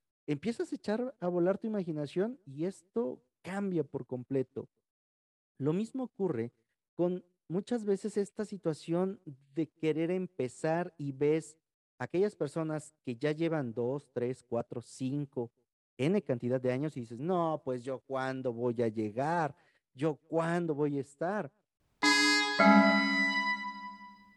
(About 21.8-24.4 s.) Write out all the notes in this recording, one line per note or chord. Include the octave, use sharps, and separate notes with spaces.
D4 G#4
G3 G#3 C#4 B5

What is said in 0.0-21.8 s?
empiezas a echar a volar tu imaginación y esto cambia por completo. Lo mismo ocurre con muchas veces esta situación de querer empezar y ves aquellas personas que ya llevan dos, tres, cuatro, cinco, N cantidad de años y dices, no, pues yo cuándo voy a llegar, yo cuándo voy a estar.